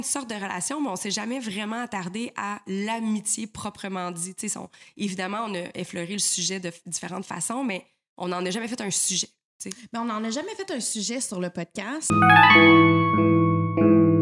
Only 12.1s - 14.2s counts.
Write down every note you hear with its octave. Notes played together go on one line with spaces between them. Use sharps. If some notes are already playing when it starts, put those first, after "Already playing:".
Already playing: G#2 E3 D#6
F#5
G#5
A5
B5
G#2 E3 C#6
G#2 E3
G#2 E3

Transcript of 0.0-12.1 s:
de sortes de relations, mais on s'est jamais vraiment attardé à l'amitié proprement dit. Tu sais, on- évidemment, on a effleuré le sujet de différentes façons, mais on n'en a jamais fait un sujet. tu sais. Mais on n'en a jamais fait un sujet sur le podcast.